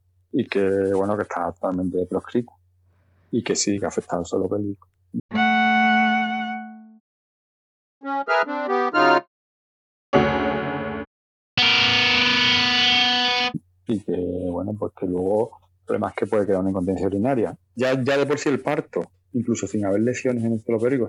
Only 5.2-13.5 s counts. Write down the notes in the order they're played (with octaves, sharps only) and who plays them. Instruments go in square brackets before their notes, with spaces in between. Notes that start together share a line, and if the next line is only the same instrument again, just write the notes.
[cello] A3 F#5
[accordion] C#4
G#4 A#4 B4 E5 F6
C4 D4
B3 G4
C#3 F#3 D#4 F4 F6
[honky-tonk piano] F#1 D2 A3 F#4 G#4 C#5
[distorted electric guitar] B3 A#4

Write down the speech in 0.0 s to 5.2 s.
y que, bueno, que está totalmente proscrito y que sí, que afecta al suelo pélvico